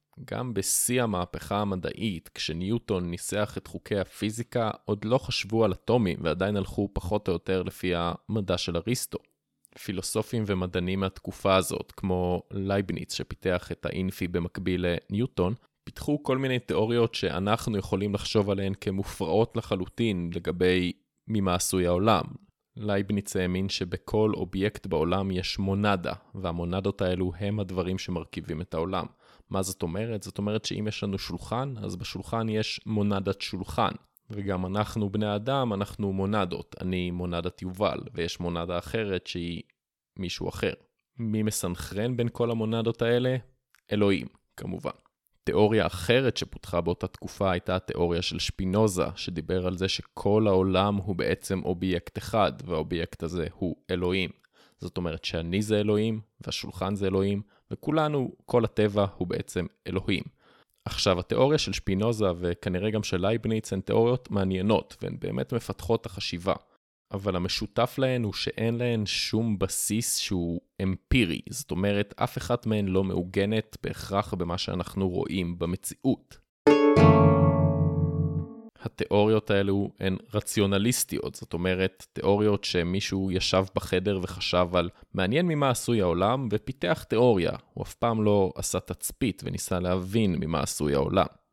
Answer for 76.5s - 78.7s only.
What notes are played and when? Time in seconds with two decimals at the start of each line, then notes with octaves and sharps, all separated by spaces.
76.67 D4 G#4 A4 C#5
76.96 F#2 D3 E3 A3 A#3 C#4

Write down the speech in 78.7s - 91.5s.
התיאוריות האלו הן רציונליסטיות, זאת אומרת, תיאוריות שמישהו ישב בחדר וחשב על מעניין ממה עשוי העולם ופיתח תיאוריה, הוא אף פעם לא עשה תצפית וניסה להבין ממה עשוי העולם.